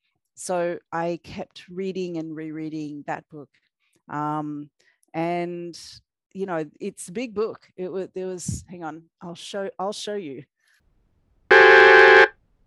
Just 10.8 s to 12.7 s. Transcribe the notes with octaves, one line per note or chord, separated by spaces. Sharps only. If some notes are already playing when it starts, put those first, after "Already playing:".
F#4 G4 A4 C5 G#5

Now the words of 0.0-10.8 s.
So I kept reading and rereading that book, um, and you know it's a big book. It was there was hang on I'll show I'll show you.